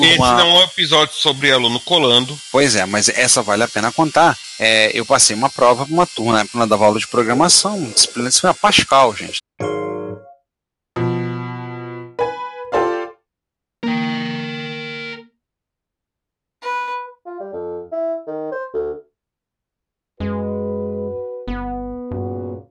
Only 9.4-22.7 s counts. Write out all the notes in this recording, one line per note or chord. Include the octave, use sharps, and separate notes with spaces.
G#1 G#2 F#3 C#5 F5 C6
B2 F3
B4 G#5
F4 G4 A4 C5 D5 F5
A#3 A#4 G5
B4
F4
G3
F2
E4
D#3
C5
D2
F#2 G#3 F#4 B4
G1 B3
G2 A#2 C#3 F#4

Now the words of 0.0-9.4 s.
Esse não é um episódio sobre aluno colando. Pois é, mas essa vale a pena contar. É, eu passei uma prova para uma turma, na época eu dava aula de programação, disciplina isso é Pascal, gente.